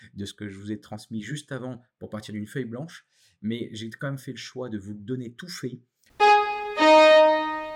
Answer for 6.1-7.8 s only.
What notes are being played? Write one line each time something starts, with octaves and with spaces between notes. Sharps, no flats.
G#4
D#4 D#5